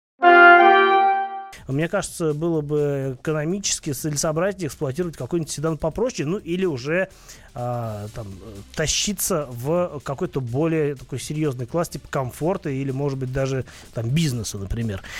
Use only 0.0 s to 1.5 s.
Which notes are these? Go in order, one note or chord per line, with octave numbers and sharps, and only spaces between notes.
C4 F4 G4 F5
A#3 F4 G4 G5